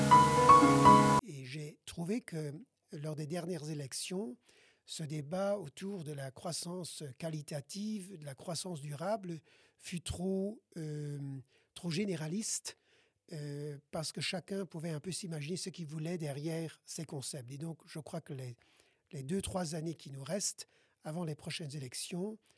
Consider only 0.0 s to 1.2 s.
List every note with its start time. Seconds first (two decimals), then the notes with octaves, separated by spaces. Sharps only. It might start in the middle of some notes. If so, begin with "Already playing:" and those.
Already playing: D#2 C#3 G#3 B3
0.11 D#2 B5
0.36 B3
0.49 C#6
0.61 C#3
0.85 G#3 B5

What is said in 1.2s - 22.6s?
Et j'ai trouvé que lors des dernières élections, ce débat autour de la croissance qualitative, de la croissance durable, fut trop, trop généraliste parce que chacun pouvait un peu s'imaginer ce qu'il voulait derrière ces concepts. Et donc, je crois que les, les deux, trois années qui nous restent avant les prochaines élections